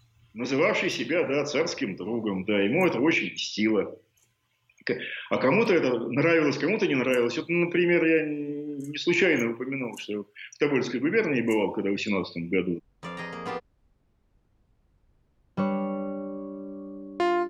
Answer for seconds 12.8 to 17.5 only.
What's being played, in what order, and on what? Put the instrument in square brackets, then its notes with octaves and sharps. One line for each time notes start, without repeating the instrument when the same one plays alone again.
[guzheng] F2 D5 F5
G#4 D#5 G5 A#5
A#3
B3 F4 G4 A5
[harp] G3 D4 C#5
[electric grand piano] F4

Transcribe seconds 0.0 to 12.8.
называвший себя, да, царским другом, да, ему это очень льстило. А кому-то это нравилось, кому-то не нравилось. Вот, например, я не случайно упомянул, что в Тобольской губернии бывал, когда в 18 году,